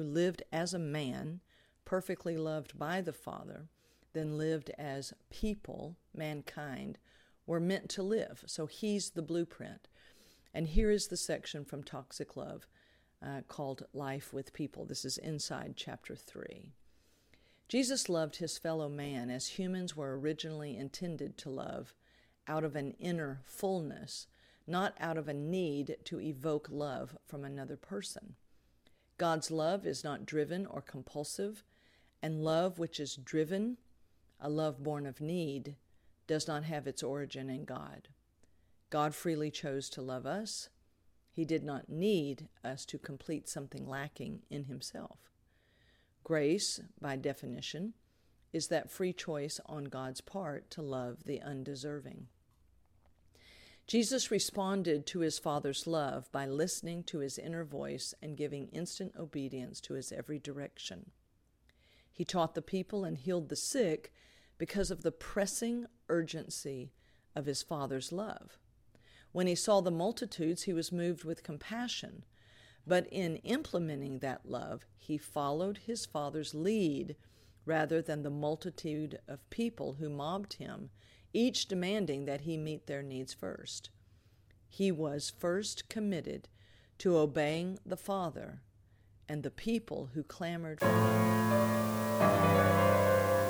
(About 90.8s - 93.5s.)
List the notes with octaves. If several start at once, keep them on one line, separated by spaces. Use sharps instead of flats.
A2 F3 C#5
D5
G2 E3 D#5
D5
B4
C#5
C#5
C5
B4
C5
C5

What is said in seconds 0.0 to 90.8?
lived as a man, perfectly loved by the Father, then lived as people, mankind, were meant to live. So he's the blueprint. And here is the section from Toxic Love uh, called Life with People. This is inside chapter 3. Jesus loved his fellow man as humans were originally intended to love out of an inner fullness, not out of a need to evoke love from another person. God's love is not driven or compulsive, and love which is driven, a love born of need, does not have its origin in God. God freely chose to love us. He did not need us to complete something lacking in Himself. Grace, by definition, is that free choice on God's part to love the undeserving. Jesus responded to his Father's love by listening to his inner voice and giving instant obedience to his every direction. He taught the people and healed the sick because of the pressing urgency of his Father's love. When he saw the multitudes, he was moved with compassion. But in implementing that love, he followed his Father's lead rather than the multitude of people who mobbed him, each demanding that he meet their needs first. He was first committed to obeying the Father, and the people who clamored